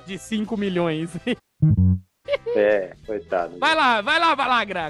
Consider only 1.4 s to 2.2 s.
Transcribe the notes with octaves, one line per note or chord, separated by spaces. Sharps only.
D#3
G#2
F#2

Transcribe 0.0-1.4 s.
De 5 milhões.